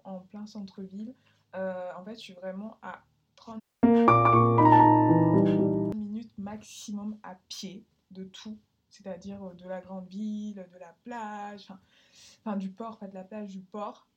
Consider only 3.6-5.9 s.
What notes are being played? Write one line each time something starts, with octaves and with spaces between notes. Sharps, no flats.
A#3
A#2 D6
D6
A#2 C#6
D#4 B5
A#5
A5
D#4 A#5
E3
G3
G3